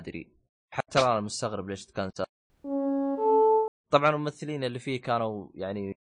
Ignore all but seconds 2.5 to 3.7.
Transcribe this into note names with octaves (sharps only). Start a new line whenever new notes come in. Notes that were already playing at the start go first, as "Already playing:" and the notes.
C#4
A4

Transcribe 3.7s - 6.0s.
طبعا الممثلين اللي فيه كانوا يعني